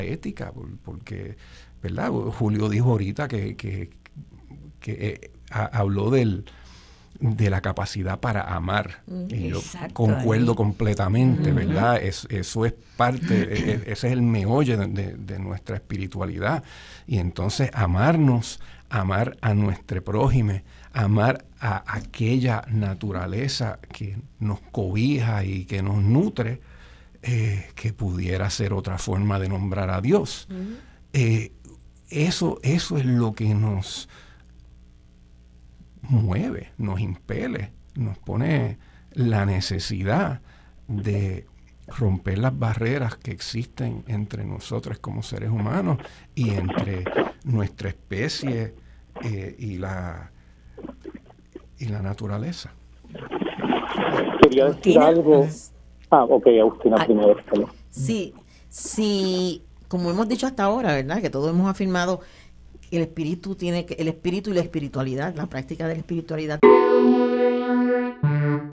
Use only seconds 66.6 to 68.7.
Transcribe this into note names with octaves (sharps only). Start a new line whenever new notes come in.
B3 E4 F#4 G#4
D3